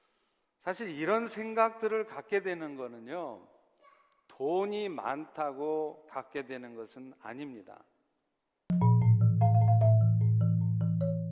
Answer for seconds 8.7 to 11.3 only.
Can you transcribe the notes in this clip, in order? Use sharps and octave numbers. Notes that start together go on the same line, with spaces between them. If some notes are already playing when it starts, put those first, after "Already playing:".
Already playing: F3
A#2
A2
E3
A2 F5
F5
A2
F5
A2 E5
E3
A2
E3
A2
E3
E3 C#5